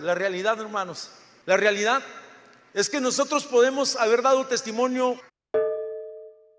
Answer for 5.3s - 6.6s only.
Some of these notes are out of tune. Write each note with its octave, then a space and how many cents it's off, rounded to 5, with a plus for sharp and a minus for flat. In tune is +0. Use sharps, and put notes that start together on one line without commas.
A4 +0 D#5 +0